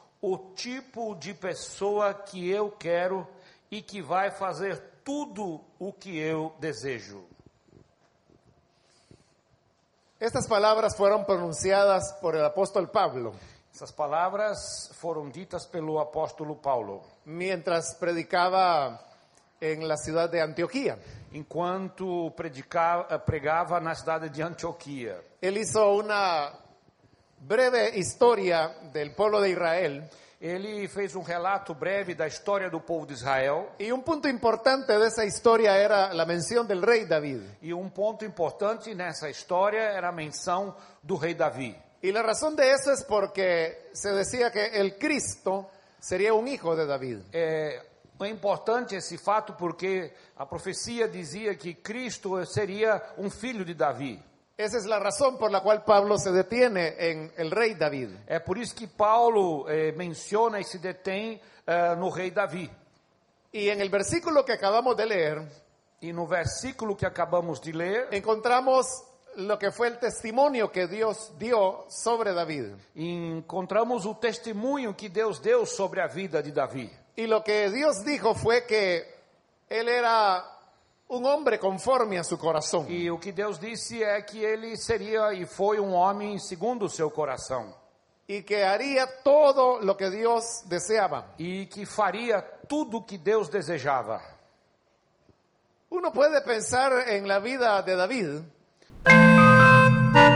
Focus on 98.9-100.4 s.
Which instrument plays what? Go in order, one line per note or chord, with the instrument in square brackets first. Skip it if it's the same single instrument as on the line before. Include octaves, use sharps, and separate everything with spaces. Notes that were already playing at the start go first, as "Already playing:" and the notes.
[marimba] E3 A3 [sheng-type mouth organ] C5
[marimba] B2
C3
[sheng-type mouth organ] D4 B4 A#5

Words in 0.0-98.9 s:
o tipo de pessoa que eu quero e que vai fazer tudo o que eu desejo. Estas palabras fueron pronunciadas por el apóstol Pablo Essas palavras foram ditas pelo apóstolo Paulo, mientras predicaba en la ciudad de Antioquía. enquanto predicava, pregava na cidade de Antioquia. Él hizo una breve historia del pueblo de Israel Ele fez um relato breve da história do povo de Israel y un punto importante de esa historia era la mención del rey David. e um ponto importante nessa história era a menção do rei Davi. Y la razón de eso es porque se decía que el Cristo sería un hijo de David. É, é importante esse fato porque a profecia dizia que Cristo seria um filho de Davi. Esa es la razón por la cual Pablo se detiene en el rey David. É por isso que Paulo eh, menciona e se detém eh, no rei Davi. Y en el versículo que acabamos de leer E no versículo que acabamos de ler, encontramos lo que fue el testimonio que Dios dio sobre David. encontramos o testemunho que Deus deu sobre a vida de Davi. Y lo que Dios dijo fue que él era un hombre conforme a su corazón. E o que Deus disse é que ele seria e foi um homem segundo o seu coração. y que haría todo lo que Dios deseaba. E que faria tudo o que Deus desejava. Uno puede pensar en la vida de David